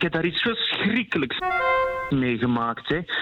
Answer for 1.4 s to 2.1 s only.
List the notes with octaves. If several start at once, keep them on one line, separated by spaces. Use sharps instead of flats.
F#4
F5
C5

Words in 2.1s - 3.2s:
meegemaakt. Hè.